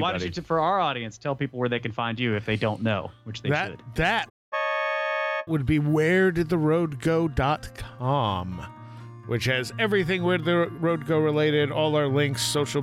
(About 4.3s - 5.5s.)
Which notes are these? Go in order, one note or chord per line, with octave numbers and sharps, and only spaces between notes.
C#5 D#5 A5 C#6